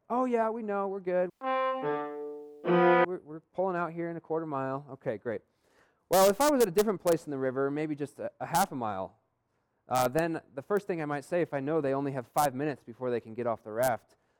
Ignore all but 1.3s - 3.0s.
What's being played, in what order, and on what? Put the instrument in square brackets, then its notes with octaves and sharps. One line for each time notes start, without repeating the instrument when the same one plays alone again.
[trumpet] C4
[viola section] D3
[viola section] F3 [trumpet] B3